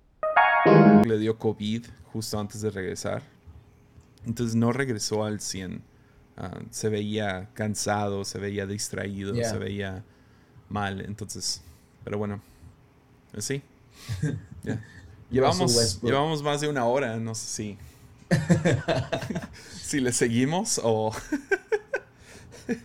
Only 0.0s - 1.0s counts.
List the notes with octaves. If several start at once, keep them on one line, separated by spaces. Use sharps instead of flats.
D#5
F5 F#5 G#5 A#5 C#6
D#3 E3 G3 G#3 D#4 F4
G#2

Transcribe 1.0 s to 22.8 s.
le dio COVID justo antes de regresar. Entonces no regresó al 100. Ah, se veía cansado, se veía distraído, se veía mal. Entonces, pero bueno, sí. llevamos, llevamos más de una hora, no sé si. si le seguimos o.